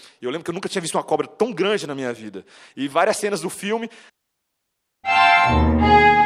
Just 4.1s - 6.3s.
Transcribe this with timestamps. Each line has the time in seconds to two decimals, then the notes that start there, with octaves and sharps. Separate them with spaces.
5.07 F5 G5 A5 C6 E6
5.49 D#2 B2
5.83 G#4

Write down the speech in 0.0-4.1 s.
e eu lembro que eu nunca tinha visto uma cobra tão grande na minha vida. E várias cenas do filme,